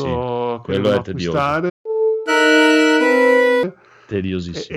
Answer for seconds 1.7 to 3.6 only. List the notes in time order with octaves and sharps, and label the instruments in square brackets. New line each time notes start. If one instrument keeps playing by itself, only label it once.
[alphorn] A4
[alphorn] D#4 [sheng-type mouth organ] A#4 E5 F#6
[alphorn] C4 [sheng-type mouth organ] B4